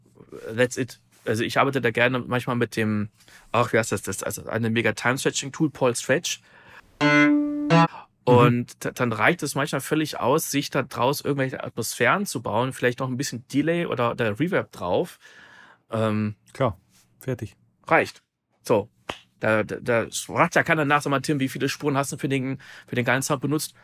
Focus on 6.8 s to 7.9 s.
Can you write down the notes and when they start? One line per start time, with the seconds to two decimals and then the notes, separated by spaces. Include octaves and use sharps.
7.01 D3
7.70 E3